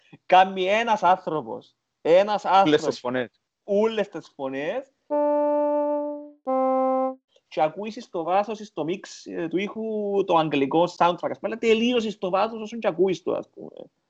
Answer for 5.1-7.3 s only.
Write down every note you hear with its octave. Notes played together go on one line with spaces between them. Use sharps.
D4
C4